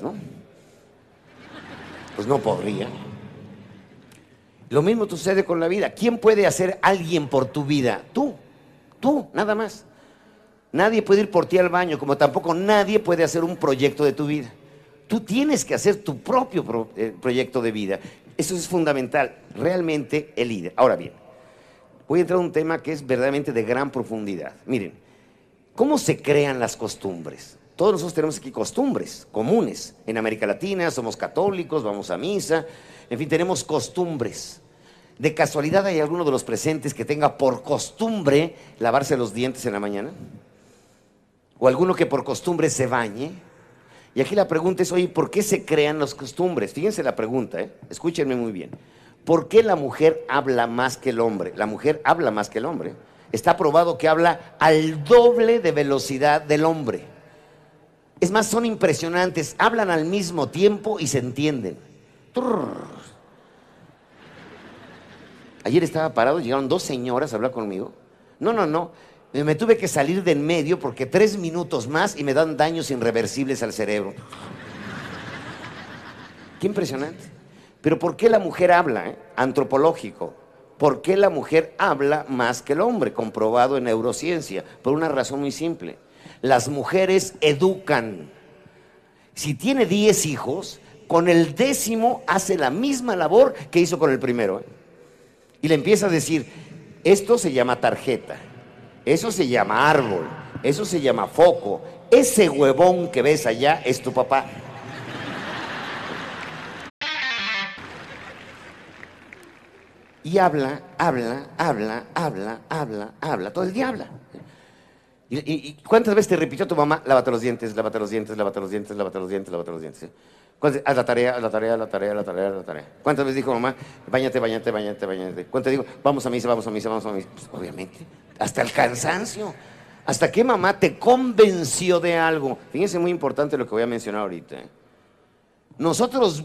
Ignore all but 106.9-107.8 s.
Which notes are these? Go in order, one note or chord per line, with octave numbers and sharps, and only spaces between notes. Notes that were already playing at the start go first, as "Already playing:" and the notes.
D4
D#4
C4
A#3
G3
A3
G3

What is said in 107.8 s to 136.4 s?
Y habla, habla, habla, habla, habla, habla, todo el día habla. ¿Y, cuántas veces te repitió tu mamá? Lávate los dientes, lávate los dientes, lávate los dientes, lávate los dientes, lávate los dientes. ¿Cuántas- Haz la tarea, haz la tarea, haz la tarea, haz la tarea, haz la tarea. ¿Cuántas veces dijo mamá? Bañate, bañate, bañate, bañate. ¿Cuántas digo? Vamos a misa, vamos a misa, vamos a misa. Pues, obviamente, hasta el cansancio. ¿Hasta qué mamá te convenció de algo? Fíjense, muy importante lo que voy a mencionar ahorita. ¿eh? Nosotros